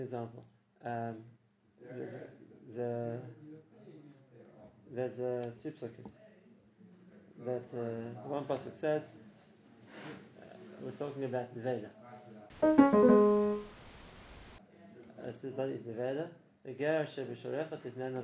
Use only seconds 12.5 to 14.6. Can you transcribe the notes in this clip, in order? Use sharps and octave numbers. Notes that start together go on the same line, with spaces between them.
D#4
C#4
G#3
B3
G#3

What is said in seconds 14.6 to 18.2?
Uh, it says don't eat nevela. The ger asher b'shorecha titnena